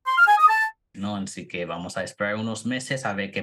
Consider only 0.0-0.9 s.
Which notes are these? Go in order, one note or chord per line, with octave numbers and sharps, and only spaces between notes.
C6
F6
G#5
D#6
A5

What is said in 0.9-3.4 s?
¿no? Así que vamos a esperar unos meses a ver qué